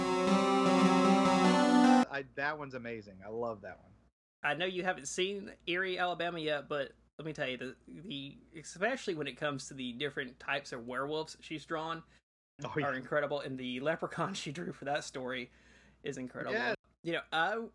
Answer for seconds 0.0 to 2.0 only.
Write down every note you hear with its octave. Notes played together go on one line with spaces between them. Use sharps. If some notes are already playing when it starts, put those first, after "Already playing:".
Already playing: F#3 C4
G3
F#3
G3
F#3
G3
F#3
B3 D4
C4
B3
C4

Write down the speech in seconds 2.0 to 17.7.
I that one's amazing. I love that one. I know you haven't seen Eerie, Alabama yet, but let me tell you the the especially when it comes to the different types of werewolves she's drawn oh, yeah. are incredible, and the leprechaun she drew for that story is incredible. Yeah, you know, I